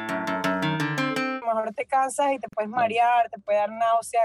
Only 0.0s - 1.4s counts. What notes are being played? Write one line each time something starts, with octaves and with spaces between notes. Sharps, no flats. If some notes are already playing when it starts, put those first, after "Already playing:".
Already playing: A2
F#2
F#2
F#2
D#3
D3
C4
C4